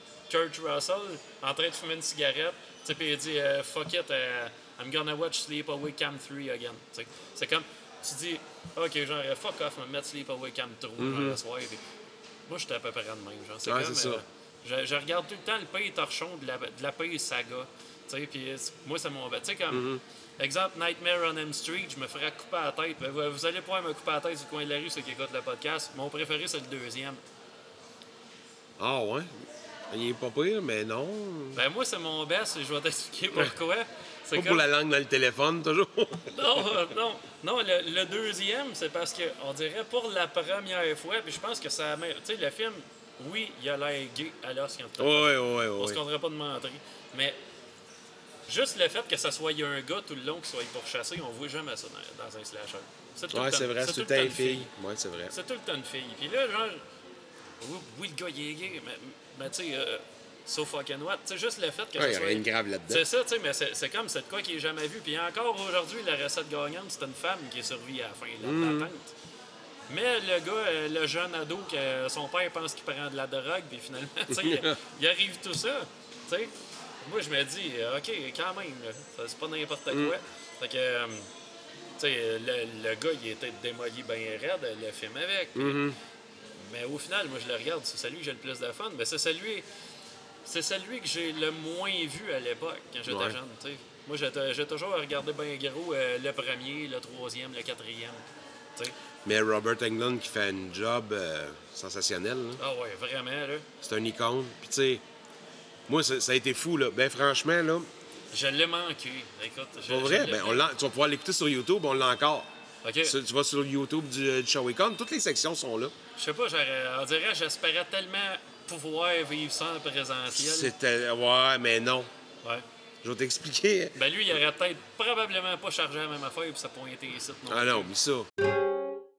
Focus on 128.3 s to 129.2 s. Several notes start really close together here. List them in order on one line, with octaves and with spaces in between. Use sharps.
G4 C#4 G#4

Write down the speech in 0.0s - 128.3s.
Kurt Russell, en train de fumer une cigarette, tu sais, puis il dit, euh, fuck it, euh, I'm gonna watch Sleepaway Camp 3 again. C'est comme, tu dis, ok, genre, fuck off, me mettre Sleepaway Camp 3, genre, le soir, puis moi, j'étais à peu près de même, genre, c'est Mm-hmm. Ouais, comme, ça. euh, je, je regarde tout le temps le pays torchon de la, de la pays saga. Tu sais, puis moi, c'est mon. Tu sais, comme. Mm-hmm. Exemple, Nightmare on M Street, je me ferais couper la tête. Vous, allez pouvoir me couper la tête du coin de la rue, ceux qui écoutent le podcast. Mon préféré, c'est le deuxième. Ah ouais? Il est pas pire, mais non. Ben, moi, c'est mon best, et je vais t'expliquer pourquoi. C'est Pas comme- pour la langue dans le téléphone, toujours. Non, euh, non, non, le, le deuxième, c'est parce que, on dirait, pour la première fois, puis je pense que ça. Tu sais, le film, oui, il a l'air gay à l'os quand ouais, ouais, On ouais. se compterait pas de mentir. Mais juste le fait que ça soit un gars tout le long qui soit pourchassé, on voit jamais ça dans, dans un slasher. C'est tout Ouais, le temps- c'est vrai, c'est tout le temps une fille. Ouais, c'est vrai. C'est tout le temps une fille. Puis là, genre, oui, oui, le gars, il est gay, mais, mais tu sais, euh, so fucking what? Tu sais, juste le fait que Ouais, ça y a soit... rien de grave là-dedans. C'est ça, tu sais, mais c'est comme, c'est de quoi qui est jamais vu. Puis encore aujourd'hui, la recette gagnante, c'est une femme qui est survie à la fin de la Mm. patente. Mais le gars, euh, le jeune ado, que son père pense qu'il prend de la drogue, puis finalement, tu sais, il, il arrive tout ça, tu sais. Moi, je me dis, euh, OK, quand même, c'est pas n'importe Mm. quoi. Fait que, euh, tu sais, le, le gars, il était démoli bien raide, le film avec. Mm-hmm. Mais au final, moi, je le regarde, c'est celui que j'ai le plus de fun. Mais c'est celui, c'est celui que j'ai le moins vu à l'époque, quand j'étais Ouais. jeune, tu sais. Moi, j'ai toujours regardé bien gros euh, le premier, le troisième, le quatrième. tu sais. Mais Robert Englund qui fait un job euh, sensationnel. là. Ah ouais, vraiment, là. C'est un icône. Puis tu sais, moi, ça, ça a été fou, là. Ben franchement, là, Je l'ai manqué. Écoute, je, pour vrai, ben, on tu vas pouvoir l'écouter sur YouTube, on l'a encore. OK. Tu, tu vas sur YouTube du, du toutes les sections sont là. Je sais pas, on dirait j'espérais tellement pouvoir vivre ça en présentiel. C'était. Ouais, mais non. Ouais. Je vais t'expliquer. Ben lui, il aurait peut-être probablement pas chargé la même affaire puis ça pointait ici. Non Ah non, mais ça,